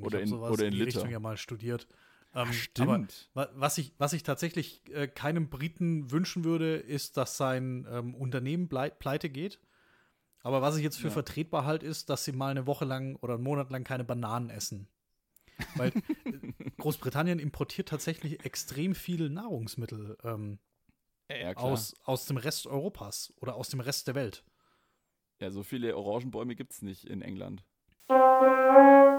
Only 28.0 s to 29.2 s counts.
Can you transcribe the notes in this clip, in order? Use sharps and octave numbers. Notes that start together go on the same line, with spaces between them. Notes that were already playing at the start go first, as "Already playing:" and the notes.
C4
C4
C#4